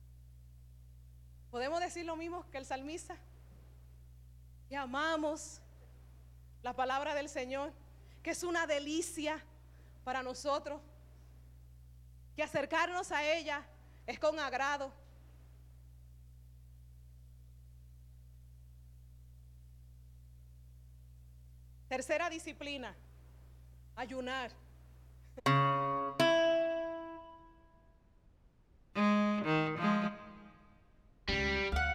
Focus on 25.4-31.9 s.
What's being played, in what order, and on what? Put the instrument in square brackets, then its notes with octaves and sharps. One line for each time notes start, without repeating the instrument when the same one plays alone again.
[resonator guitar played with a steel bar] C#3
E4
[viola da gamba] G#3
D#3
F3 G#3
[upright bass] C#2 C#4 [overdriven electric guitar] G3
[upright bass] D2 [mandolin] F5 F#5